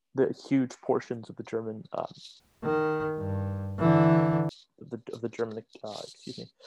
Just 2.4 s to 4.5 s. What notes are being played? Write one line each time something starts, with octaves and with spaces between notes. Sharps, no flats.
D#3
G2
D3 E3